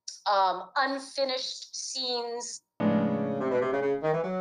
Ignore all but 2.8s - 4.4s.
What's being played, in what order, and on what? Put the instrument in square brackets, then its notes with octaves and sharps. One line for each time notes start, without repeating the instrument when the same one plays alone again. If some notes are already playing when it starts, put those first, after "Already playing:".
Already playing: [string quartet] A2 F3 G#3 B3 D4 [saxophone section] C#3
[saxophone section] C3
B2
C3
C#3
C#3
D#3
E3
F#3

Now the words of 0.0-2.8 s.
um, unfinished scenes